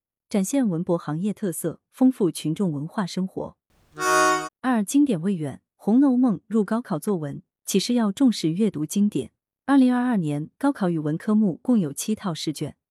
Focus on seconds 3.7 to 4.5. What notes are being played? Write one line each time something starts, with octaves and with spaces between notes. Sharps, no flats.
D#3 D#4 F#4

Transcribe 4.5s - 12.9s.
二、经典未远，《红楼梦》入高考作文。启示要重视阅读经典。二零二二年高考语文科目共有七套试卷，